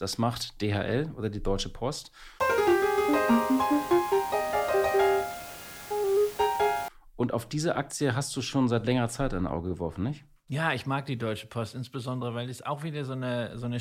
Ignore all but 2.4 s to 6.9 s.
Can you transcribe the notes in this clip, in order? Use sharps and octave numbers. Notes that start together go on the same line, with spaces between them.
C5
A#4
G#4
F4 G4
G#4
G#4
D4
C5 D#5
A#3 A#5 D6
C4
G#5 C6
D4
F4 G#5 C6
G4 G5 A#5
G#4 D#5 G5
G#4 D5 F5
C5 D#5
G4
D#5 G5
G4
F5 G#5
G#4
G4
G#4
G#4 G5 A#5
G#4 F5 G#5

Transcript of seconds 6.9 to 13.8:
Und auf diese Aktie hast du schon seit längerer Zeit ein Auge geworfen, nicht? Ja, ich mag die Deutsche Post insbesondere, weil es auch wieder so eine, so eine